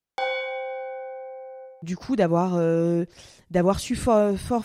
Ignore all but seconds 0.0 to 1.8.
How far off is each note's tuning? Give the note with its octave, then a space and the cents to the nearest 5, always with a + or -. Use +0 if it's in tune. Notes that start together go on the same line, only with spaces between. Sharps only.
C5 +0 G5 +0